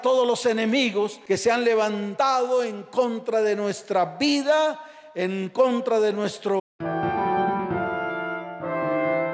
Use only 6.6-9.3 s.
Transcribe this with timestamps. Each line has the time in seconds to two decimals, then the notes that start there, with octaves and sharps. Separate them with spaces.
6.80 E3 F#4 A4 D5 G5
7.03 F3
7.17 G3
7.25 F#3
7.37 G3
7.48 G3
7.59 F#3
7.70 F3 E4 A4 D5 F5
8.60 E3 D4 G4 C5 E5
8.82 D#3
9.05 E3